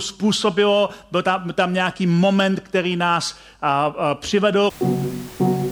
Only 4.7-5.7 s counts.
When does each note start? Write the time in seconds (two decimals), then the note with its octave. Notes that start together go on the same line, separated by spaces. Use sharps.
4.81 C#3 F#3 B3 F#4
5.40 C#3 F#3 B3 F#4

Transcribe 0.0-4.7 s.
způsobilo, byl tam, tam nějaký moment, který nás přivedl